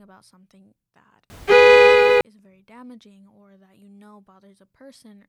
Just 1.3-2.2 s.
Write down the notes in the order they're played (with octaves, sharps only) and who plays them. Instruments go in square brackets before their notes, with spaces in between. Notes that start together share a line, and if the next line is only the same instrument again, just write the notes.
[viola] G#4 B4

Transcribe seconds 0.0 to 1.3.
about something that